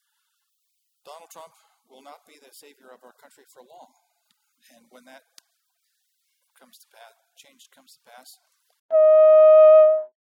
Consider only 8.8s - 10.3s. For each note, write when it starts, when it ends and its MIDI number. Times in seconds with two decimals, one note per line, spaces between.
8.93 10.03 75